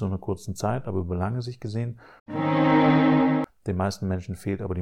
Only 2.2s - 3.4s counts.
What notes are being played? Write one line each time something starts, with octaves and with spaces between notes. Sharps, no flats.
D#3 C4 C#4 D#4